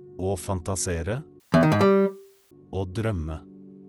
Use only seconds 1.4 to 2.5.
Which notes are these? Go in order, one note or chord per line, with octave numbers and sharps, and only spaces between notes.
E2
D#3
G#2
G3